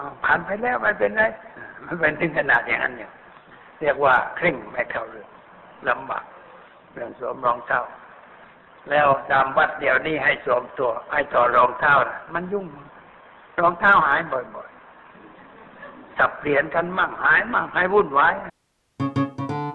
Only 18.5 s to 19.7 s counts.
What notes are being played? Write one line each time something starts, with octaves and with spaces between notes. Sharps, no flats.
C#3
C#3
C#3
D3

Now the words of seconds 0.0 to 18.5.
ผ่านไปแล้วไม่เป็นไรมันเป็นถึงขนาดอย่างนั้นเนี่ยเรียกว่าเคร่งไม่เข้าเรื่องลำบากเรื่องสวมรองเท้าแล้วตามวัดเดี๋ยวนี้ให้สวมตัวให้ต่อรองเท้านะมันยุ่งรองเท้าหายบ่อยๆสับเปลี่ยนกันมั่งหายมั่งให้วุ่นวาย